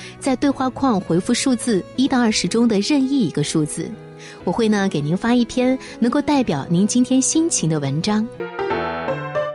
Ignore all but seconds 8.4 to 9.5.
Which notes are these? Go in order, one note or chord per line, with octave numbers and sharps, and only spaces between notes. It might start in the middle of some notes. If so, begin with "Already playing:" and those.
Already playing: F3 A#4
G4
E2 A4
D3 C5
D5